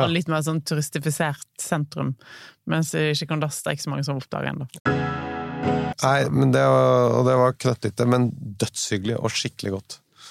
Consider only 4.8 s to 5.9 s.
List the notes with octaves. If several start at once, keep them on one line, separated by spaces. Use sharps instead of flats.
E2 C#3 G#3 B3 E6 G#6
E2 C#3 G#3 B3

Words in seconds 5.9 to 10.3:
Nei, men det var, og det var knøttlite, men dødshyggelig og skikkelig godt.